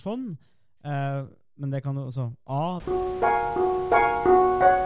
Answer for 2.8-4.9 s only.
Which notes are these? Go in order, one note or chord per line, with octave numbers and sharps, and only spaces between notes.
F#4
A#4 F5 G#5 C#6
F#4
A#4 F5 G#5 C#6
F#4
C#5 F#5